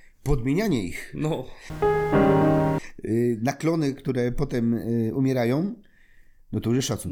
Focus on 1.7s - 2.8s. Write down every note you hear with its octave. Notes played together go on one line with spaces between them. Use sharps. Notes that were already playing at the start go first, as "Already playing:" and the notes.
Already playing: D#3
G#4
G#2 D#3 G3 C#4 D#4
D#4